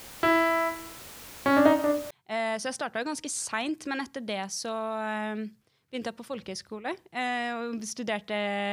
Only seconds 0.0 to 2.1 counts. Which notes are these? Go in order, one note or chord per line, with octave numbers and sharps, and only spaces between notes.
E4
C#4
D4
D#4
D4